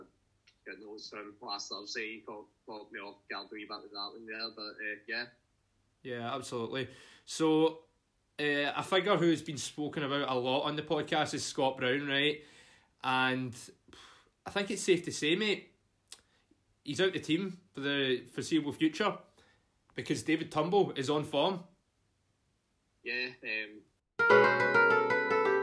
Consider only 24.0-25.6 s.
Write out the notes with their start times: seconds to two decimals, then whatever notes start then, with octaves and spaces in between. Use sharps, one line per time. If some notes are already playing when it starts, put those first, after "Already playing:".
24.19 A#4
24.29 B2 G#3 C#4 B4
24.44 C5
24.60 B4
24.74 A#4
24.90 A4
25.10 B4
25.30 A4
25.45 G4